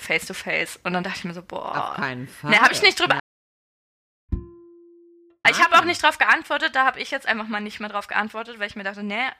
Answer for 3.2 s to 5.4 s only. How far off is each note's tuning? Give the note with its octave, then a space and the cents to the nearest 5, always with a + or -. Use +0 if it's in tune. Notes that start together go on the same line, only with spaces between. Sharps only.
F4 -30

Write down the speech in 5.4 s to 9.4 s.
Ich habe auch Nein. nicht drauf geantwortet. Da habe ich jetzt einfach mal nicht mehr drauf geantwortet, weil ich mir dachte, ne,